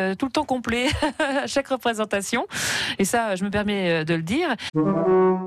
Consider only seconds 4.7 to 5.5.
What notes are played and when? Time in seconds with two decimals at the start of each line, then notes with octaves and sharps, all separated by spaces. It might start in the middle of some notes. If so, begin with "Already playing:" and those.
4.74 D#3
4.84 G3
4.94 E3
5.04 F#3